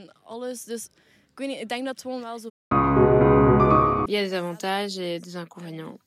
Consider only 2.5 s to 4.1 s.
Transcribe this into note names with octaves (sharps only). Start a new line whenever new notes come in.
C#2 C#6 D#6
B2 G#3
C#2
B2 G#3
D6
G#2 C#6 D#6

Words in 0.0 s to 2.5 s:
zo...